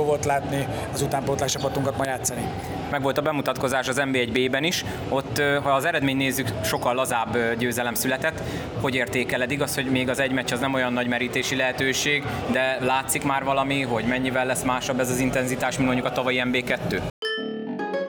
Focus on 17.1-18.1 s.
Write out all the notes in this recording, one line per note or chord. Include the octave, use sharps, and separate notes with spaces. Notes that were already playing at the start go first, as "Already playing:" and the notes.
A4 A6
D1
G1
F#2 G#4
C#5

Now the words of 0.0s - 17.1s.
volt látni az utánpótlás csapatunkat ma játszani. Meg volt a bemutatkozás az NB1B-ben is, ott ha az eredmény nézzük, sokkal lazább győzelem született. Hogy értékeled? Igaz, hogy még az egy meccs az nem olyan nagy merítési lehetőség, de látszik már valami, hogy mennyivel lesz másabb ez az intenzitás, mint mondjuk a tavalyi NB2?